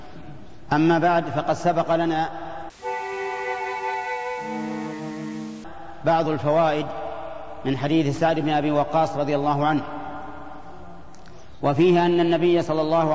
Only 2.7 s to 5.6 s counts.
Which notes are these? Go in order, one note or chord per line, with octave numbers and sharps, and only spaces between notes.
G4 B4 F#5 A5
D#3 A3